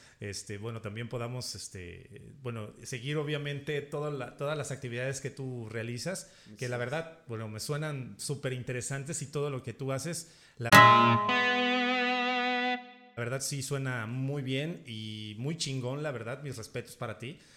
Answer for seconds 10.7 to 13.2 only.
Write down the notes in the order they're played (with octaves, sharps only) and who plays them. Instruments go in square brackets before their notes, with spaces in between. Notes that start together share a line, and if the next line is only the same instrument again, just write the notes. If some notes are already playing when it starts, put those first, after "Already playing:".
[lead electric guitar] A#2 [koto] G#3 E5
[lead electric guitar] B3